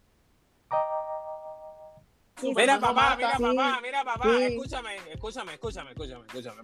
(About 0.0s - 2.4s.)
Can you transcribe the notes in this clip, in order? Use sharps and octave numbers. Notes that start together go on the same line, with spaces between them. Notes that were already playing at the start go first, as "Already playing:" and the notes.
D#5 G5 A#5 D6